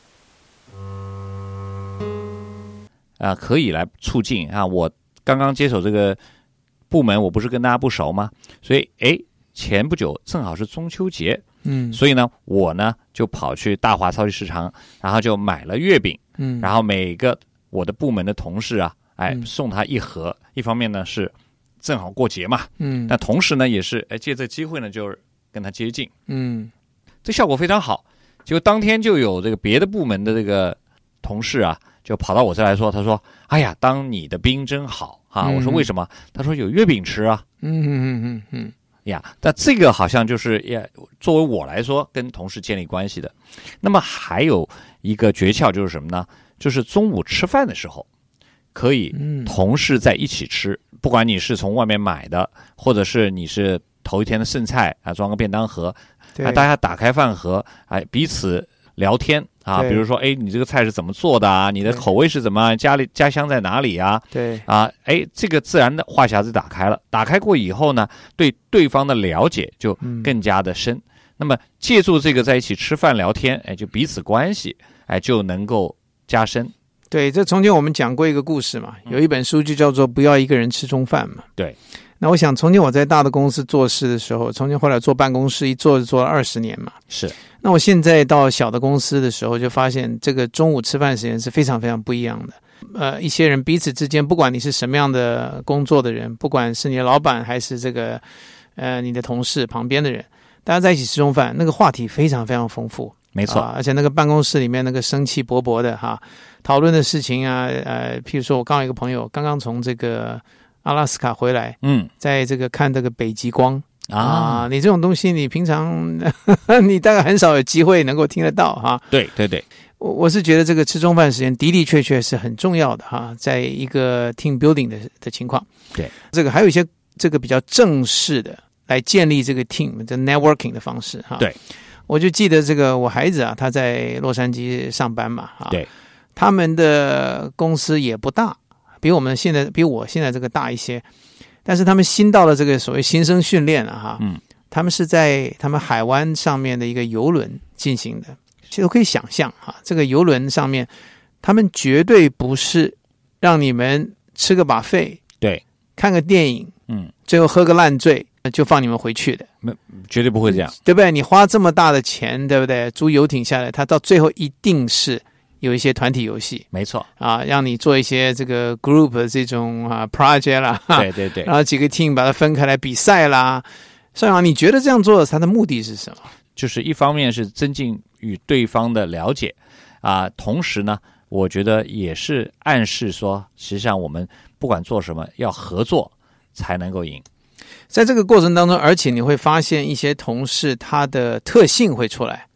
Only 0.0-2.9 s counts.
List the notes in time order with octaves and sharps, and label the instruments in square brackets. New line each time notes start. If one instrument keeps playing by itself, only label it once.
[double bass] G2
[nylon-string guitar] G#3